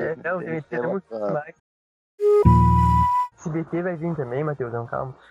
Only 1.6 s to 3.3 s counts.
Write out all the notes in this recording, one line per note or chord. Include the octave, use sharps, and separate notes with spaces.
G#4
D#2 A#2 F3 B5